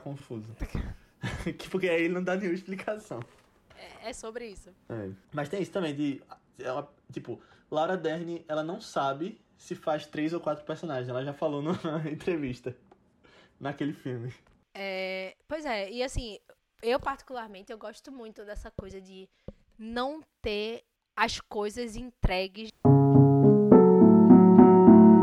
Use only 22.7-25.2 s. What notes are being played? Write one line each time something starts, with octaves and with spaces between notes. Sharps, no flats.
C#3
C#3
G#3
F#3 A4
A2
F#3
F#3
A2